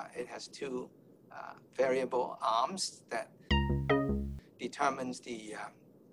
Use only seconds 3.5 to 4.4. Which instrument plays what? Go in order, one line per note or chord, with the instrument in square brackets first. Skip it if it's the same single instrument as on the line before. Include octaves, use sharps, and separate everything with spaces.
[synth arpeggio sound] C#2 A#5
C#2
C#3 D#5
C#2